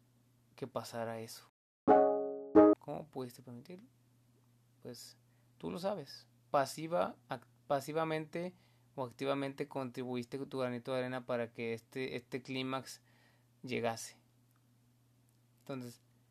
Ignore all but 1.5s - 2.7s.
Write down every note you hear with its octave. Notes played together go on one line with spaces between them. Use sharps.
C#4 G#4 D#5 F#5
D#4 G#4 D#5